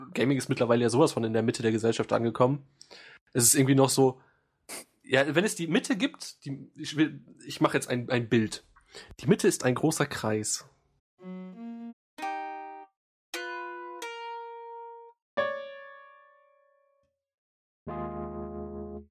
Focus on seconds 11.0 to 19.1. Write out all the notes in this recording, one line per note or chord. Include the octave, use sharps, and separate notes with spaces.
F#3
A#3
D#4 G4
F4 B4
A#4
C#5 D5
D#2 G#3 F4 G#4